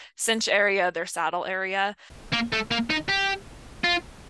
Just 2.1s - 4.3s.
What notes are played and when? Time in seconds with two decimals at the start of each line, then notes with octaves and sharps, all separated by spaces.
2.33 A#3
2.53 A3
2.71 A#3
2.90 D#4
3.09 G4
3.84 F4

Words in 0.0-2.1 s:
cinch area, their saddle area,